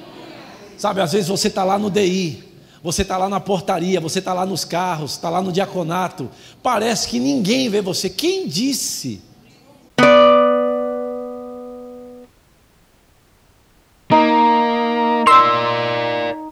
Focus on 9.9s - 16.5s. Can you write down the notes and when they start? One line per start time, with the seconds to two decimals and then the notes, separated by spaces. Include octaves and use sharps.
9.98 B3 D5
14.11 A#3 D#4
15.27 A#4 D5 C6 E6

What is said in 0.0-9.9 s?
Sabe, às vezes você está lá no DI, você está lá na portaria, você está lá nos carros, está lá no diaconato. Parece que ninguém vê você. Quem disse?